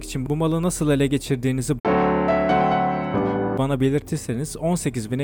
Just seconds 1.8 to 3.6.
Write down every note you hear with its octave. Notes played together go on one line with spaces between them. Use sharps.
D2 D3 F#3 C4 A4
E5
D2 D3 F#3 C4 F#5
G5
F#5
A1 A2 G3 B3 D4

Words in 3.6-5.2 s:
bana belirtirseniz 18 bine